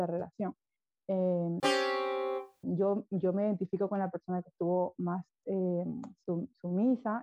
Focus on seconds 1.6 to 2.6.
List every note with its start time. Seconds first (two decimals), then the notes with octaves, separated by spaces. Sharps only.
1.63 C4 C#4 G4